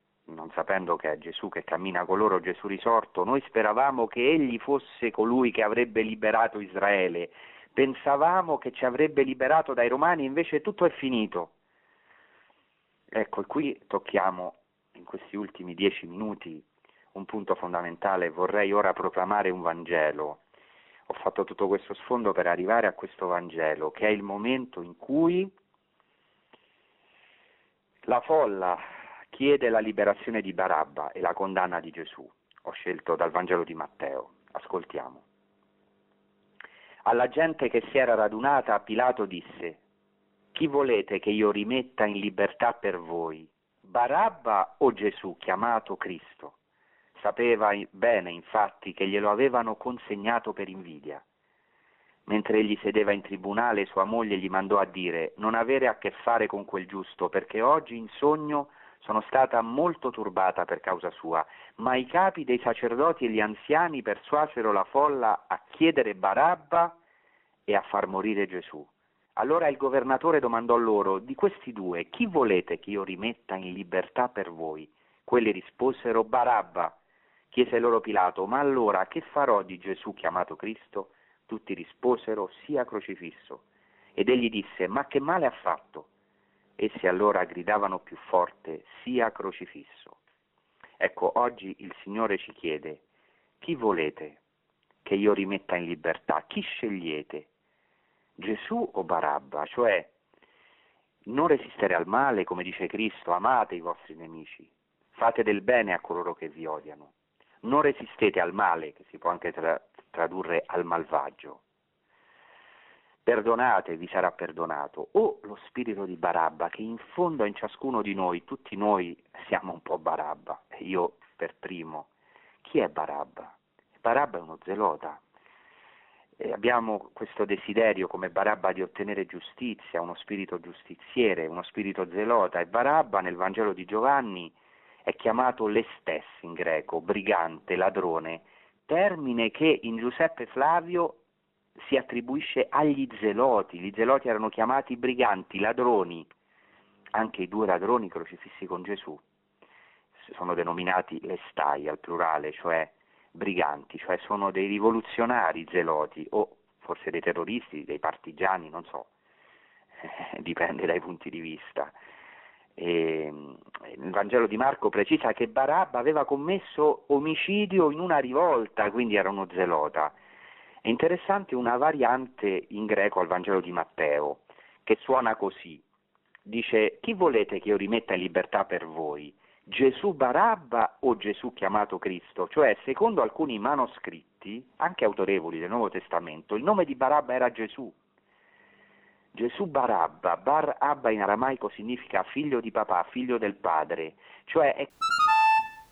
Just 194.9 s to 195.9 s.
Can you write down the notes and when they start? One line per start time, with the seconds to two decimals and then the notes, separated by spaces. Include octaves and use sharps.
195.02 E6
195.10 F6
195.19 D#6
195.28 A5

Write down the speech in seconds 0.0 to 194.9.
non sapendo che è Gesù che cammina con loro, Gesù risorto, noi speravamo che egli fosse colui che avrebbe liberato Israele, pensavamo che ci avrebbe liberato dai romani, invece tutto è finito. Ecco, qui tocchiamo in questi ultimi dieci minuti un punto fondamentale, vorrei ora proclamare un Vangelo ho fatto tutto questo sfondo per arrivare a questo Vangelo, che è il momento in cui la folla chiede la liberazione di Barabba e la condanna di Gesù. Ho scelto dal Vangelo di Matteo. Ascoltiamo. Alla gente che si era radunata, Pilato disse, chi volete che io rimetta in libertà per voi, Barabba o Gesù chiamato Cristo? Sapeva bene, infatti, che glielo avevano consegnato per invidia. Mentre egli sedeva in tribunale, sua moglie gli mandò a dire non avere a che fare con quel giusto, perché oggi in sogno sono stata molto turbata per causa sua, ma i capi dei sacerdoti e gli anziani persuasero la folla a chiedere Barabba e a far morire Gesù. Allora il governatore domandò loro, di questi due, chi volete che io rimetta in libertà per voi? Quelli risposero Barabba. Chiese loro Pilato, ma allora che farò di Gesù chiamato Cristo? Tutti risposero, sia crocifisso. Ed egli disse, ma che male ha fatto? Essi allora gridavano più forte, sia crocifisso. Ecco, oggi il Signore ci chiede, chi volete che io rimetta in libertà? Chi scegliete? Gesù o Barabba? Cioè, non resistere al male, come dice Cristo, amate i vostri nemici, fate del bene a coloro che vi odiano non resistete al male, che si può anche tra- tradurre al malvagio. Perdonate, vi sarà perdonato. O lo spirito di Barabba, che in fondo in ciascuno di noi, tutti noi siamo un po' Barabba, io per primo. Chi è Barabba? Barabba è uno zelota. E abbiamo questo desiderio come Barabba di ottenere giustizia, uno spirito giustiziere, uno spirito zelota. E Barabba nel Vangelo di Giovanni è chiamato lestes in greco, brigante, ladrone, termine che in Giuseppe Flavio si attribuisce agli zeloti, gli zeloti erano chiamati briganti, ladroni, anche i due ladroni crocifissi con Gesù sono denominati lestai al plurale, cioè briganti, cioè sono dei rivoluzionari zeloti o forse dei terroristi, dei partigiani, non so, dipende dai punti di vista. E, il Vangelo di Marco precisa che Barabba aveva commesso omicidio in una rivolta, quindi era uno zelota. È interessante una variante in greco al Vangelo di Matteo, che suona così. Dice, chi volete che io rimetta in libertà per voi? Gesù Barabba o Gesù chiamato Cristo? Cioè, secondo alcuni manoscritti, anche autorevoli del Nuovo Testamento, il nome di Barabba era Gesù. Gesù Barabba, Bar Abba in aramaico significa figlio di papà, figlio del padre, cioè è